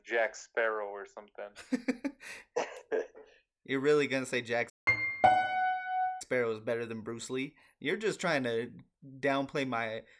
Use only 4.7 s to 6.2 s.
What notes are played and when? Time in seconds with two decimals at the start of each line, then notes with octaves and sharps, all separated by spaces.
4.87 C7
5.24 F#5